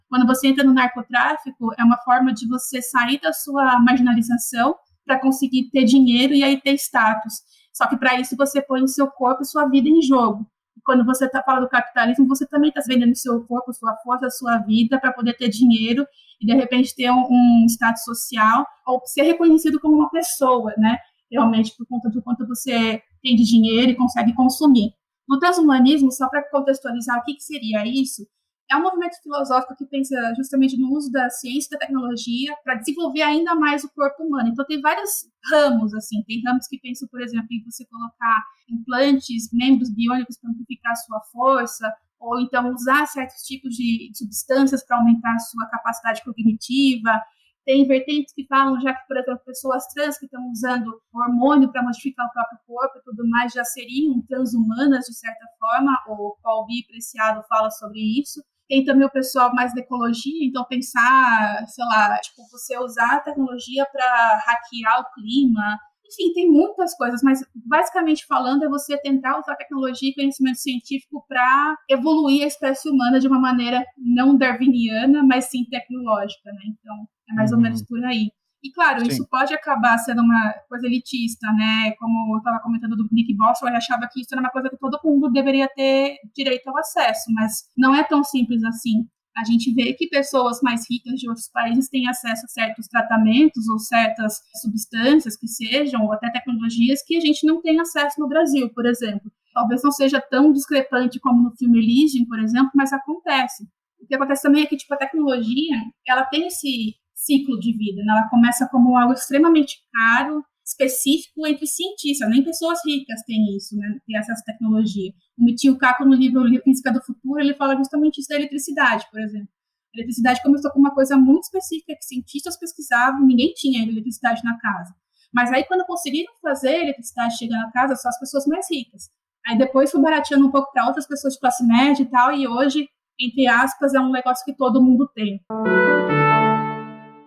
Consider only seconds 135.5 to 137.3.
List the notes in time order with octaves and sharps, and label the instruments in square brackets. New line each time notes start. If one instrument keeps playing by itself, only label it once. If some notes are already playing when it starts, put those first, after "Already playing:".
Already playing: [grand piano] A3
[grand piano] F#3 [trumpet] B4
[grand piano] D4
[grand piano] D3 [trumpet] A4
[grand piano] A3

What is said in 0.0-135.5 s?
Quando você entra no narcotráfico, é uma forma de você sair da sua marginalização para conseguir ter dinheiro e aí ter status. Só que para isso você põe o seu corpo e sua vida em jogo quando você está falando do capitalismo, você também está vendendo seu corpo, sua força, sua vida para poder ter dinheiro e de repente ter um, um, status social ou ser reconhecido como uma pessoa, né? Realmente por conta do quanto você tem de dinheiro e consegue consumir. No transhumanismo, só para contextualizar o que, que seria isso, é um movimento filosófico que pensa justamente no uso da ciência e da tecnologia para desenvolver ainda mais o corpo humano. Então, tem vários ramos, assim. Tem ramos que pensam, por exemplo, em você colocar implantes, membros biônicos para amplificar a sua força, ou então usar certos tipos de substâncias para aumentar a sua capacidade cognitiva. Tem vertentes que falam já que, por exemplo, pessoas trans que estão usando hormônio para modificar o próprio corpo e tudo mais já seriam transhumanas, de certa forma. O Paul B. Preciado fala sobre isso. Tem também o pessoal mais da ecologia, então pensar, sei lá, tipo, você usar a tecnologia para hackear o clima. Enfim, tem muitas coisas, mas basicamente falando é você tentar usar tecnologia e conhecimento científico para evoluir a espécie humana de uma maneira não darwiniana, mas sim tecnológica, né? Então, é mais uhum. ou menos por aí. E claro, Sim. isso pode acabar sendo uma coisa elitista, né? Como eu estava comentando do Nick Boswell, ele achava que isso era uma coisa que todo mundo deveria ter direito ao acesso, mas não é tão simples assim. A gente vê que pessoas mais ricas de outros países têm acesso a certos tratamentos ou certas substâncias que sejam, ou até tecnologias que a gente não tem acesso no Brasil, por exemplo. Talvez não seja tão discrepante como no filme Elysium, por exemplo, mas acontece. O que acontece também é que tipo, a tecnologia ela tem esse ciclo de vida. Né? Ela começa como algo extremamente caro, específico entre cientistas, nem pessoas ricas têm isso, né? Tem à tecnologia. O Mitio Kaku, no livro Física do Futuro, ele fala justamente isso da eletricidade, por exemplo. A eletricidade começou com uma coisa muito específica que cientistas pesquisavam, ninguém tinha eletricidade na casa. Mas aí, quando conseguiram fazer a eletricidade chegar na casa, só as pessoas mais ricas. Aí depois foi barateando um pouco para outras pessoas de classe média e tal, e hoje, entre aspas, é um negócio que todo mundo tem.